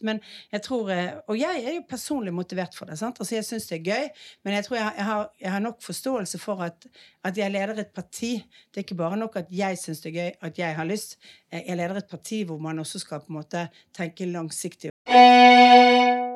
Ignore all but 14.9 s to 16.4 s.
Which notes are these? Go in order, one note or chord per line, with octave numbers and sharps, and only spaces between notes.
B3 F#5